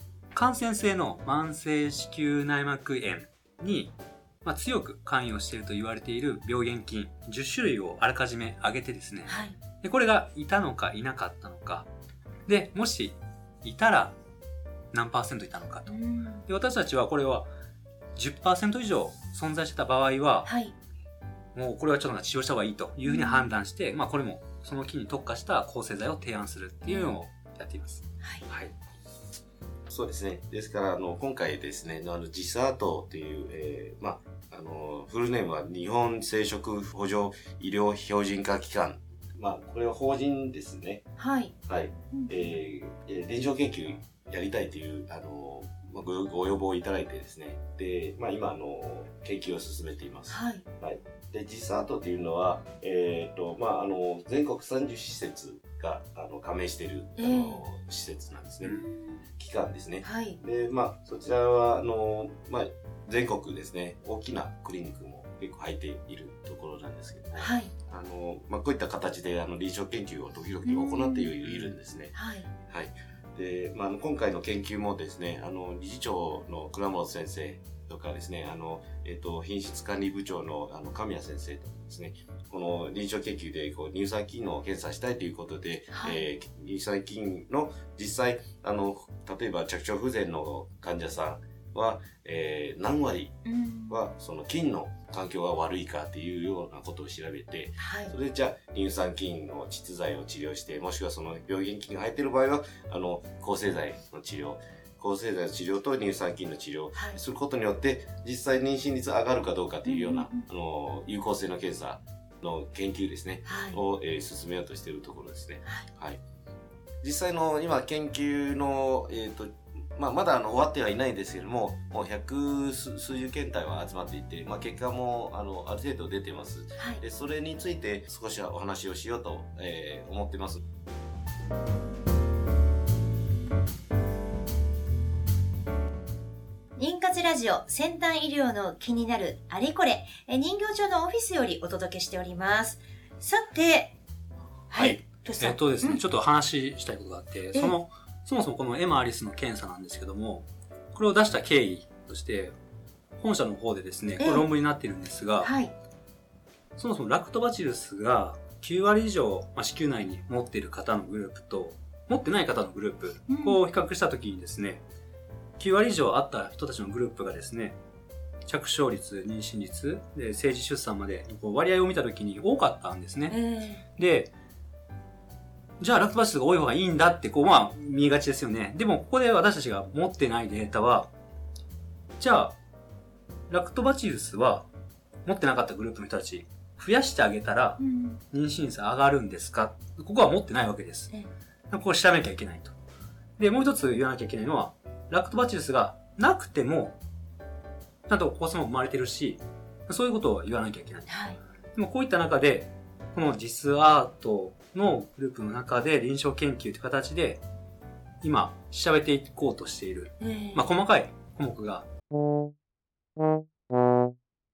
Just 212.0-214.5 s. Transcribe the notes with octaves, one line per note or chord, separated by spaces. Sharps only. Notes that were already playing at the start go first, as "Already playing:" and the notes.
D3
D#3
B2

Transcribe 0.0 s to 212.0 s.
感染性の慢性子宮内膜炎に、まあ、強く関与していると言われている病原菌10種類をあらかじめ挙げてですね、はい。でこれがいたのかいなかったのか、で、もしいたら何パーセントいたのかと。で私たちはこれは 10%以上存在してた場合は、はい。もうこれはちょっと治療した方がいいというふうに判断して、まあこれもその菌に特化した抗生剤を提案するっていうのをやっています。はい。はい。そうですね。ですから、あの、今回ですね、あの、ジスアートっていう、えー、まあ、あの、フルネームは日本生殖補助医療標準化機関。まあ、これは法人ですね。はい。はい。うんえーえー臨床研究やりたいという、あの、まあごご要望をいただいてですね。で、まあ今、あの、研究を進めています。はい。で、ジスアートっていうのは、えっ、と、まあ、あの、全国30施設が、あの、加盟している、あええの、施設なんですね。機関ですね。はい。で、まあ、そちらは、あの、まあ、全国ですね、大きなクリニックも結構入っているところなんですけども、はい。あの、まあ、こういった形で、あの、臨床研究を時々行っているんですね。はい。はい。で、まあ今回の研究もですね、あの、理事長の倉本先生とかですね、あの、えっ、と、品質管理部長の、あの、神谷先生とかですね、この臨床研究で、こう、乳酸菌の検査したいということで、はいえー乳酸菌の実際、あの、例えば着床不全の患者さんは、えー何割うん。は、その菌の環境が悪いかっていうようなことを調べて、はいそ。れでじゃあ、乳酸菌の窒剤を治療して、もしくはその病原菌が入っている場合は、あの、抗生剤の治療、抗生剤の治療と乳酸菌の治療。することによって、実際妊娠率上がるかどうかというような、あの、有効性の検査の研究ですね、はい。を、えー進めようとしているところですね。はい。実際の今研究の、えっ、と、まあ、まだあの終わってはいないんですけども、もう百数数十検体は集まっていて、まあ、結果もあのある程度出てます。はい。で、それについて少しはお話をしようと、えー思ってます。妊活ラジオ先端医療の気になるあれこれ、え人形町のオフィスよりお届けしております。さて、はい。トシさんえっとですね、うんちょっと話したいことがあって、えその、そもそもこのエマ・アリスの検査なんですけども、これを出した経緯として、本社の方でですね、こええれ論文になっているんですが、はい。そもそもラクトバチルスが9割以上、まあ、子宮内に持っている方のグループと、持ってない方のグループ、うんこう比較したときにですね、9割以上あった人たちのグループがですね、着床率、妊娠率、で、政治出産まで、こう割合を見たときに多かったんですね。えで、じゃあラクトバチルスが多い方がいいんだって、こう、まあ、見えがちですよね。でも、ここで私たちが持ってないデータは、じゃあ、ラクトバチルスは、持ってなかったグループの人たち、増やしてあげたら。妊娠率上がるんですか？ここは持ってないわけですえ。ここを調べなきゃいけないと。で、もう一つ言わなきゃいけないのは、ラクトバチルスがなくても、ちゃんとお子様も生まれてるし、そういうことを言わなきゃいけない。はい。でもこういった中で、このジスアートのグループの中で臨床研究という形で、今、調べていこうとしている、えーまあ、細かい項目が